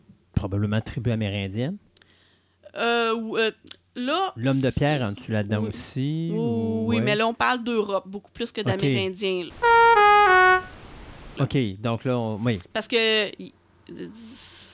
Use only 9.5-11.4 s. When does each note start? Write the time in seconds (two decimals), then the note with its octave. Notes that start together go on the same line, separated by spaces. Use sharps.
9.63 A#4
9.96 G#4
10.27 F#4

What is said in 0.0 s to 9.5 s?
probablement tribu amérindienne? Euh, euh, là. L'homme de pierre, en tu là-dedans Oui. aussi? Oui, ou- oui, ouais? mais là, on parle d'Europe, beaucoup plus que d'Amérindiens.